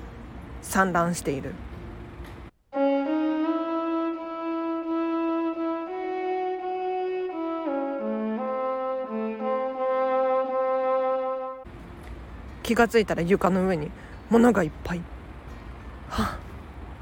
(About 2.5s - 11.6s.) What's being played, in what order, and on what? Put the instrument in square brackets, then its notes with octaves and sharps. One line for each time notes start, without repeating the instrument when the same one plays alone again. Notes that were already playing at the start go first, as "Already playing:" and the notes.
[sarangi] C#4
D#4
E4
E4
E4
E4
F#4
F#4
E4
C#4
A3
C4
A3
C4
C4
C4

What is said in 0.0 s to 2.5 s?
散乱している。